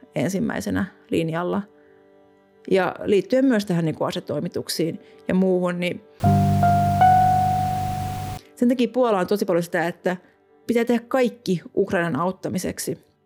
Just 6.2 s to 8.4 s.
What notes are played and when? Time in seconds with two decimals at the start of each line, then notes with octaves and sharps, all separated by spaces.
6.23 G2 D3 G3 F5
6.63 F5
7.01 F#5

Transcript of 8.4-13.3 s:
sen takia Puola on tosi paljon sitä, että pitää tehdä kaikki Ukrainan auttamiseksi,